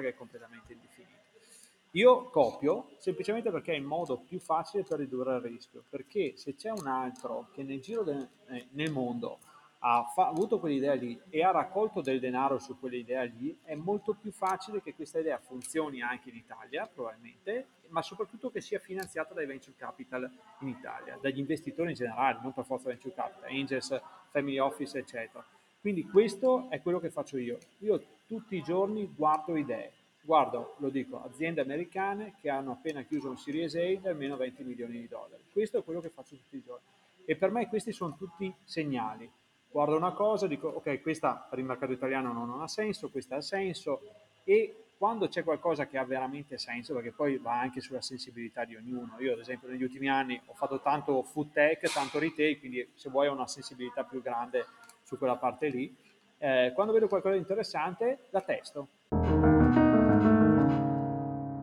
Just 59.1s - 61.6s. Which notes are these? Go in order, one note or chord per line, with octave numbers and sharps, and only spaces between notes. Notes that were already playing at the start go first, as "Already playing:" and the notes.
E1
D#3
D#2
B2
D#4
A3
G#2
A3
D#3
C#3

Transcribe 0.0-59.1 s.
che è completamente indefinito. Io copio semplicemente perché è il modo più facile per ridurre il rischio, perché se c'è un altro che nel giro del, eh, nel mondo ha fa- avuto quell'idea lì e ha raccolto del denaro su quell'idea lì, è molto più facile che questa idea funzioni anche in Italia, probabilmente, ma soprattutto che sia finanziata dai venture capital in Italia, dagli investitori in generale, non per forza venture capital, angels, family office, eccetera. Quindi questo è quello che faccio io. Io tutti i giorni guardo idee, guardo, lo dico, aziende americane che hanno appena chiuso un Series A di almeno 20 milioni di dollari. Questo è quello che faccio tutti i giorni. E per me questi sono tutti segnali guardo una cosa, dico ok, questa per il mercato italiano non ha senso, questa ha senso e quando c'è qualcosa che ha veramente senso, perché poi va anche sulla sensibilità di ognuno. Io ad esempio negli ultimi anni ho fatto tanto food tech, tanto retail, quindi se vuoi ho una sensibilità più grande su quella parte lì. Eh, quando vedo qualcosa di interessante la testo.